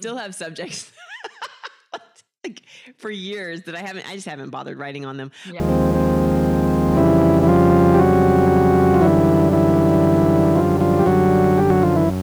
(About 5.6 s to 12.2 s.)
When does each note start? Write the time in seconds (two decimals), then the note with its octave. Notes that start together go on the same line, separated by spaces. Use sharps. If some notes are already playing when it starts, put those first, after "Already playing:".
Already playing: D#2 F3 G#3
5.69 C4
5.95 C4
6.97 F2 C#3 E3 G3 E4
7.43 E4
7.48 F3 F4
7.94 G4
7.99 F#3 F#4
8.94 F4
9.01 F#2 D3 E3 G3 E4
9.53 E3 E4
10.55 F3 F4
10.81 F3 F4
10.99 G4
11.06 F#2 D3 F#3 G3 F#4
11.57 G3 G4
11.70 F#3 F#4
11.83 F3 F4
11.95 E3 E4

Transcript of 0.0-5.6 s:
still have subjects like for years that I haven't I just haven't bothered writing on them, Yeah.